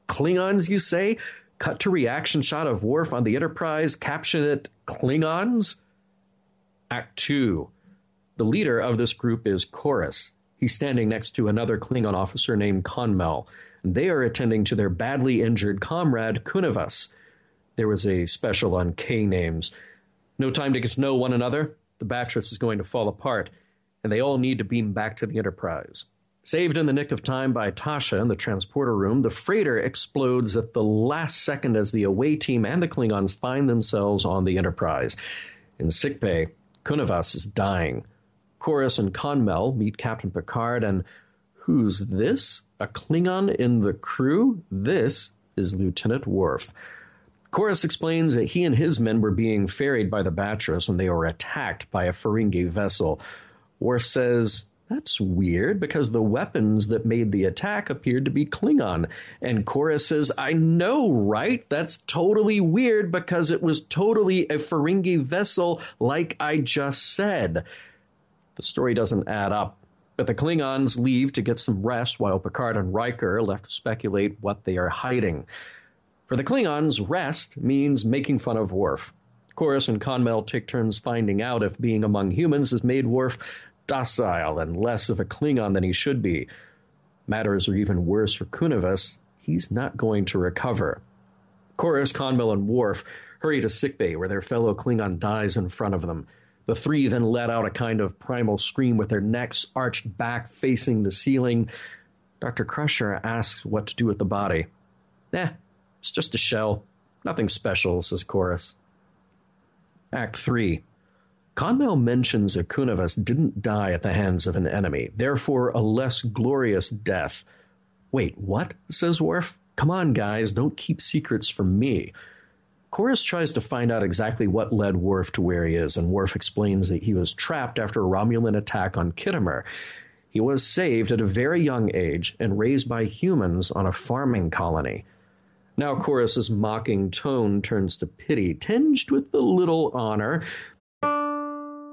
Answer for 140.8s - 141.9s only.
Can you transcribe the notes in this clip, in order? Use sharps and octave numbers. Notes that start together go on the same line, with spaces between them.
D4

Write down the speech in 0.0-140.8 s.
Klingons, you say? Cut to reaction shot of Worf on the Enterprise, caption it Klingons? Act 2. The leader of this group is Korris. He's standing next to another Klingon officer named Konmel. They are attending to their badly injured comrade Kunivas. There was a special on K names. No time to get to know one another. The Batris is going to fall apart, and they all need to beam back to the Enterprise. Saved in the nick of time by Tasha in the transporter room, the freighter explodes at the last second as the away team and the Klingons find themselves on the Enterprise. In sickbay, Kunivas is dying. Korris and Konmel meet Captain Picard, and who's this? A Klingon in the crew? This is Lieutenant Worf. Korris explains that he and his men were being ferried by the Batris when they were attacked by a Ferengi vessel. Worf says that's weird because the weapons that made the attack appeared to be Klingon. And Korris says, I know, right? That's totally weird because it was totally a Ferengi vessel, like I just said. The story doesn't add up. But the Klingons leave to get some rest while Picard and Riker are left to speculate what they are hiding. For the Klingons, rest means making fun of Worf. Korris and Konmel take turns finding out if being among humans has made Worf docile and less of a Klingon than he should be. Matters are even worse for Kunivas. He's not going to recover. Korris, Konmel, and Worf hurry to sickbay where their fellow Klingon dies in front of them. The three then let out a kind of primal scream with their necks arched back facing the ceiling. Dr. Crusher asks what to do with the body. Eh, it's just a shell. Nothing special, says Korris. Act 3 Konmel mentions that Kunivas didn't die at the hands of an enemy, therefore a less glorious death. Wait, what? says Worf. Come on, guys, don't keep secrets from me. Korris tries to find out exactly what led Worf to where he is, and Worf explains that he was trapped after a Romulan attack on Khitomer. He was saved at a very young age and raised by humans on a farming colony. Now Korris's mocking tone turns to pity, tinged with a little honor,